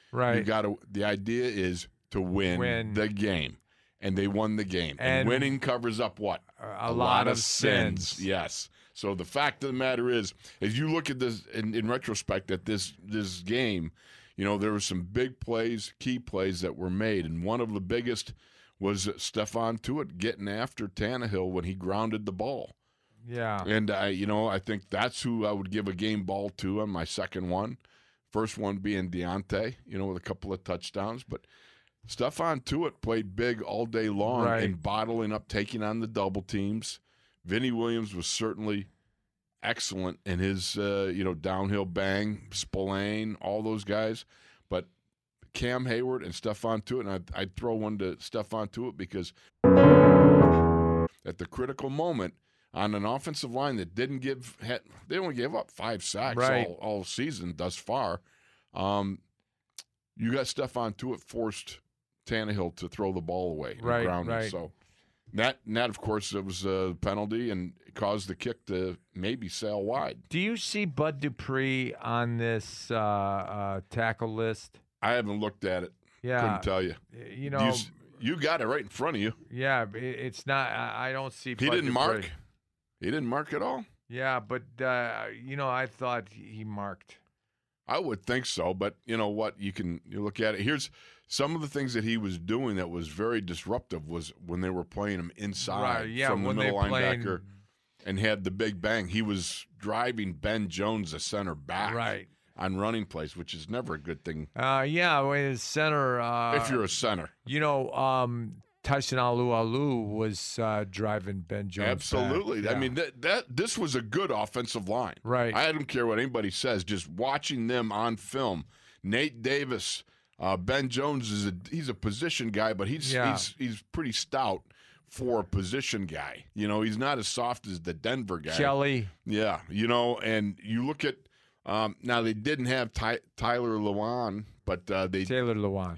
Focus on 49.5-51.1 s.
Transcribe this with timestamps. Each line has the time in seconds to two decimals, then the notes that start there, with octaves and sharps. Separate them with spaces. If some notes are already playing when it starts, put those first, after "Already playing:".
49.64 F#2 B3
49.77 C#4
49.83 D3
49.90 B3
50.03 F#2
50.21 D3
50.40 E2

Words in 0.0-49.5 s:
Right. You got to. The idea is to win, Win. the game, and they won the game. And, And- winning covers up what A lot of sins. Yes. So the fact of the matter is, as you look at this in, in retrospect at this this game, you know there were some big plays, key plays that were made, and one of the biggest was Stephon Tuitt getting after Tannehill when he grounded the ball. Yeah. And I, you know, I think that's who I would give a game ball to on my second one. First one being Diontae, you know, with a couple of touchdowns. But Stephon Tuitt played big all day long Right. and bottling up, taking on the double teams. Vinny Williams was certainly excellent in his, uh, you know, downhill bang, Spillane, all those guys. Cam Heyward and Stephon Tuitt, and I'd, I'd throw one to Stephon Tuitt because